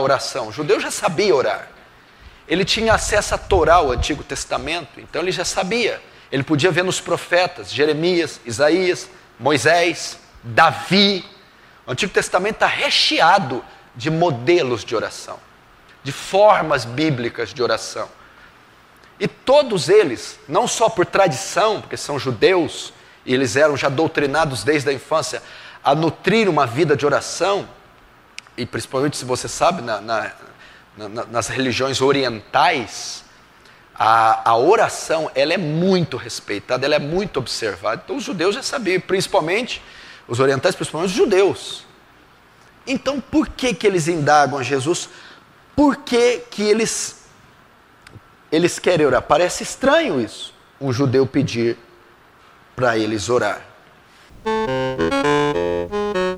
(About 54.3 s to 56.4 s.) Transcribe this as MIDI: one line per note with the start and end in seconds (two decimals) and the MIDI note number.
54.46 54.64 57
54.67 54.92 48
54.98 55.11 40
55.11 55.20 61
55.24 55.49 50
55.54 55.82 41
55.92 56.11 56
56.14 56.31 54